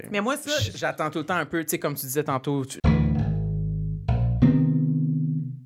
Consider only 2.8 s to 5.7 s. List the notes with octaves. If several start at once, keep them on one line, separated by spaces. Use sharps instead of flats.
D1 D2 E3
G#1
A#1
C3 D#3 B3 C4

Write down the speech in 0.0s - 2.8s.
Mais moi, ça, J'attends tout le temps un peu, tu sais, comme tu disais tantôt,